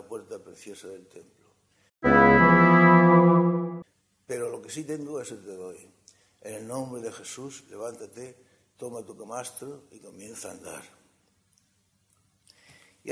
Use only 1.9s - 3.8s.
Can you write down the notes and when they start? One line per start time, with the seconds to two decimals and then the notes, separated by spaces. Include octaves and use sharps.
2.05 C#2 C#3 B3 E4
2.38 E3 F3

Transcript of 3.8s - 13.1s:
Pero lo que sí tengo, eso te doy. En el nombre de Jesús, levántate, toma tu camastro y comienza a andar. Y